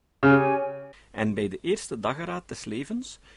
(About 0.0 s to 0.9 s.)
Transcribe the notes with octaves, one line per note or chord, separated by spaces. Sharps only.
C#3 G4 C#5 G#5